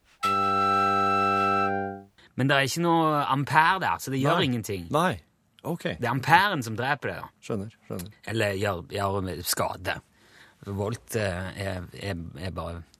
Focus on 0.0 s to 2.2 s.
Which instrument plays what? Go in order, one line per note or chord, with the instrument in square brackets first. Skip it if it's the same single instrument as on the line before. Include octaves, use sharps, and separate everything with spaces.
[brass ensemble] G2 F5 G5 [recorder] E6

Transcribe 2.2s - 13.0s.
Men det er ikke noe ampere der, så det gjør Nei. ingenting. Nei. OK. Det er amperen som dreper det, da. Skjønner. skjønner. Eller gjør, gjør skade. Volt eh, er, er, er bare